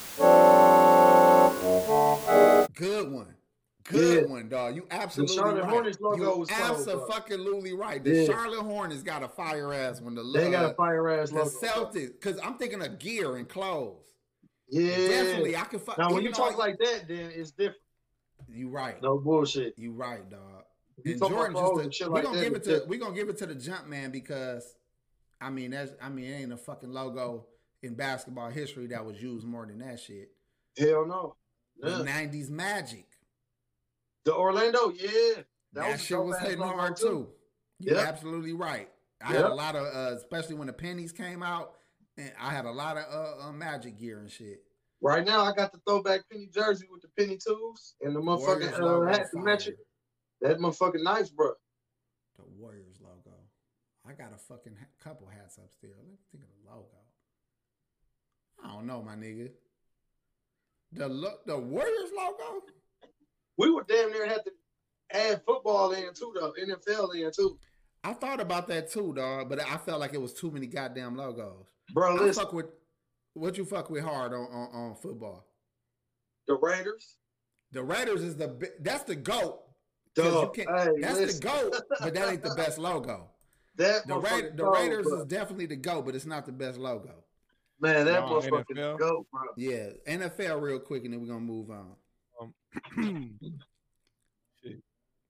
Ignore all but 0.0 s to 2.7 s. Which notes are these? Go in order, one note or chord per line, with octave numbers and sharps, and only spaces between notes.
F3 G3 C4 D4 A4 C#5
F#2
D3 A3
E2 D#3 G3 G#4 E5 F#5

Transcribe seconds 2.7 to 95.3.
good one. Good Yeah. one, dog. You absolutely Charlotte right. Hornets logo you was absolutely right. The Yeah. Charlotte Hornets got a fire ass one. The They got uh, a fire ass the logo. The Celtics, because I'm thinking of gear and clothes. Yeah, Definitely, I can. Fu- Now when you talk like that, then it's different. You right, No bullshit. you right, dog. You And Jordan just to, shit we like gonna that, give it to we gonna give it to the jump man because I mean that's I mean it ain't a fucking logo in basketball history that was used more than that shit. Hell no. The '90s Magic. The Orlando, yeah. That, a shit was hitting hard too. You're Yep. absolutely right. I had a lot of, uh, especially when the pennies came out, and I had a lot of uh, uh, Magic gear and shit. Right now, I got the throwback penny jersey with the penny tools and the motherfucking uh, hat to match it. That motherfucking nice, bro. The Warriors logo. I got a fucking ha- couple hats upstairs. Let me think of the logo. I don't know, my nigga. The lo- the Warriors logo. We would damn near have to add football in too, though. NFL in too, I thought about that too, dog, but I felt like it was too many goddamn logos. bro. I Listen, fuck with what you fuck with hard on on, on football. the Raiders. The Raiders is the that's the goat. Duh. you can't- Hey, that's listen. the goat, but that ain't the best logo. That The, Ra- motherfucking the goat, Raiders bro. is definitely the goat, but it's not the best logo. man. That Nah, motherfucking NFL. goat, bro. Yeah, NFL real quick, and then we're gonna move on. Shit.